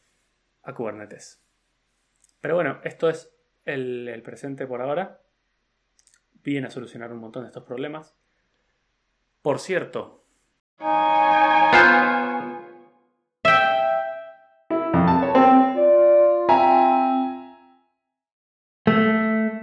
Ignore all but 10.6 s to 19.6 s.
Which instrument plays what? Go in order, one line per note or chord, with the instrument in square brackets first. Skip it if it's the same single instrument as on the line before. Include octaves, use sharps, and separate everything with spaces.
[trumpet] D#4 [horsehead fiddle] C#5 G#5
[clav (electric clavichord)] B3 F4 C5
[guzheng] E5 G5
[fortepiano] E4
F2
A5
C#5
C4
[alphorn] F4 [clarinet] D5
[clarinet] C4 [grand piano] E5 G#5 A#5
[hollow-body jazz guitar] A3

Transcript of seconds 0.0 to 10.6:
a Kubernetes. Pero bueno, esto es el, presente por ahora. Viene a solucionar un montón de estos problemas. Por cierto,